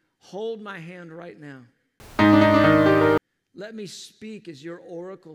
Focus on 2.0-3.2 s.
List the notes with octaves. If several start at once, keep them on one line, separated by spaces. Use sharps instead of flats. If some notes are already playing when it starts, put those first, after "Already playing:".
G#2 D#4
D4
D#4
D4
D#3 D#4
G4
A#4